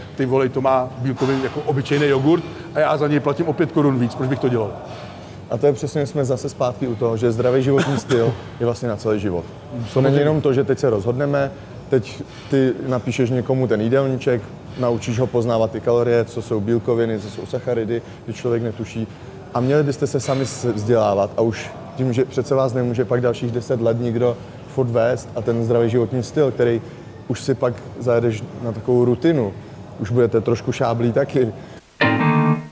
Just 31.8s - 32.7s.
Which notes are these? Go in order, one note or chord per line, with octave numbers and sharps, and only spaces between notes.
A2 C4 D#4 F4 A#4 D5
D3 D#3 A3 A#3 D#4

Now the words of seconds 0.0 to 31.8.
ty volej, to má bílkový jako obyčejný jogurt a já za něj platím o 5 korun víc, proč bych to dělal? A to je přesně, jsme zase zpátky u toho, že zdravý životní styl je vlastně na celý život. To není jenom to, že teď se rozhodneme, teď ty napíšeš někomu ten jídelníček, naučíš ho poznávat ty kalorie, co jsou bílkoviny, co jsou sacharidy, že člověk netuší. A měli byste se sami vzdělávat a už tím, že přece vás nemůže pak dalších 10 let nikdo furt vést a ten zdravý životní styl, který už si pak zajedeš na takovou rutinu, už budete trošku šáblí taky,